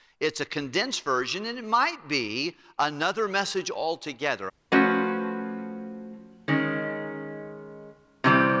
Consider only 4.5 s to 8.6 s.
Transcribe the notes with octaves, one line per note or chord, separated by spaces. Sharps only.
F3 A3 C#4 F#4 B4
D#3 G#3 C#4
C3 E3 G3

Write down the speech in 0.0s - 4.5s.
It's a condensed version, and it might be another message altogether.